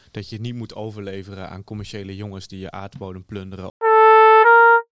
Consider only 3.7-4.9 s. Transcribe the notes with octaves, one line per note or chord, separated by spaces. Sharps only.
A4
A#4